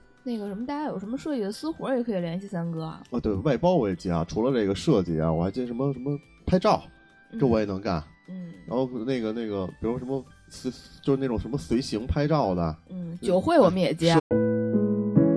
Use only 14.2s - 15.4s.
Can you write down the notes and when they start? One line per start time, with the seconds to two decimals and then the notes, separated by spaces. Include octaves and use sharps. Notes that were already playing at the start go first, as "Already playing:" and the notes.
14.31 A2 B4
14.73 G#3
15.16 E3 C#4